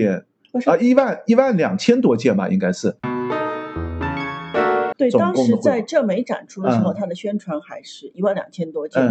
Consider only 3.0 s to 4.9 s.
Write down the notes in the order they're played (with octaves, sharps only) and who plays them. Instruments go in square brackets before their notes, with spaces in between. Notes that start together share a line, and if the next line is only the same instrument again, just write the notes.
[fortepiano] B2
D#4 A4
[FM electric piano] E2
[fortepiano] C#3 A5
[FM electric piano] C#6 G#6
[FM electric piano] A3 F#4 E5 [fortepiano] A#3 D4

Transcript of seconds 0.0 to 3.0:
件啊，一万一万两千多件吧，应该是。